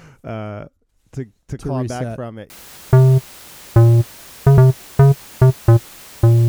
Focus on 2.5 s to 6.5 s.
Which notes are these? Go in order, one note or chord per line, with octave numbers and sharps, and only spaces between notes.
C3
A#2
C#3
C3
C#3
C3
A#2
A#2